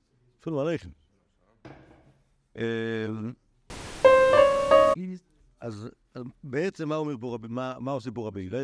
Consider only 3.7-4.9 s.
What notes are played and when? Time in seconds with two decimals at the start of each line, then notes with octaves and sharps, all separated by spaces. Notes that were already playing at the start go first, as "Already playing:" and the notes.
4.05 C5
4.33 D5
4.37 C#5
4.71 C#5 D#5